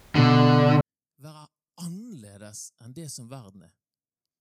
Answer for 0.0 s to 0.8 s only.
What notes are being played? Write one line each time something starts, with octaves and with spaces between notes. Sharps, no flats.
B2 D3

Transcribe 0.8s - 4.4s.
være annerledes enn det som verden er.